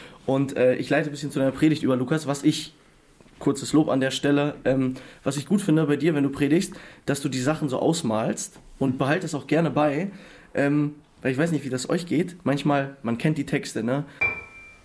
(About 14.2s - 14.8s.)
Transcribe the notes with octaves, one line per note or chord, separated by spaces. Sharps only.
D7